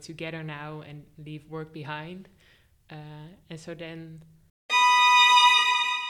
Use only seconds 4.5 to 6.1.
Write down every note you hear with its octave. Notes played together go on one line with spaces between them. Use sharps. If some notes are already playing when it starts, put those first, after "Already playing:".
B5 D#6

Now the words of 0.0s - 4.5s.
together now and leave work behind. Uh, and so then